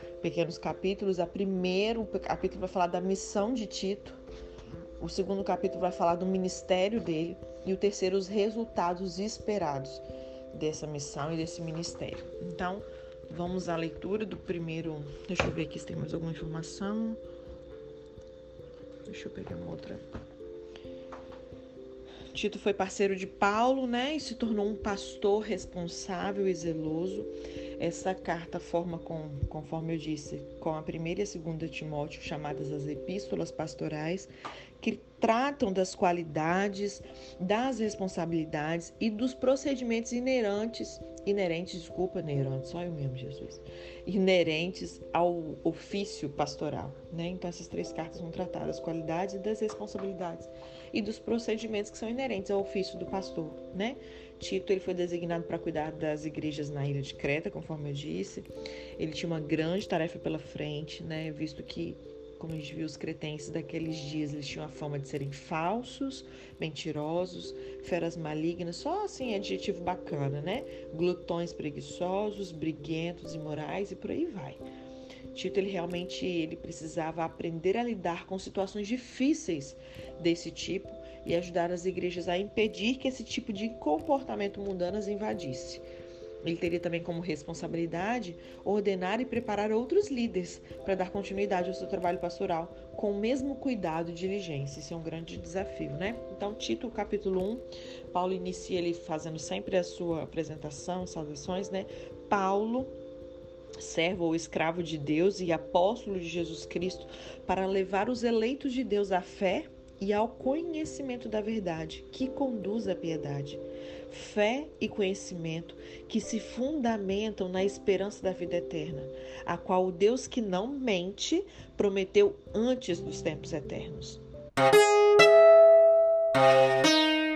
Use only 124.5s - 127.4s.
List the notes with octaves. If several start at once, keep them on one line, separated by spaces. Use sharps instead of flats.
C3
G#4
E5
C3
D#4